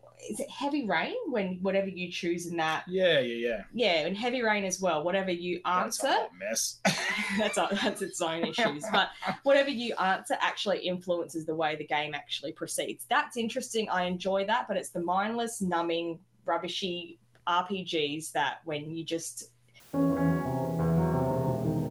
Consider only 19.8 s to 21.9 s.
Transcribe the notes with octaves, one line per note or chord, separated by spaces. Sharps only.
E2 C#4
E2
C#4
F#3
C3
E2
E2
F#3
C3
E1
E1
D#3